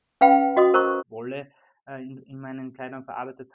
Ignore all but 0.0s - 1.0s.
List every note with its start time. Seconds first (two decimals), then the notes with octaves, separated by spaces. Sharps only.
0.21 C#4 B4 F5 G5 B5
0.57 F#4 D#5 C6 D#6
0.74 A#4 C5 A#5 C#6